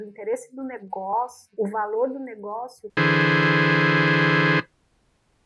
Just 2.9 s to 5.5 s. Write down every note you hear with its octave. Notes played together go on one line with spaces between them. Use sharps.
D3 E3 G#4 C5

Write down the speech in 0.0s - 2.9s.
o interesse do negócio, o valor do negócio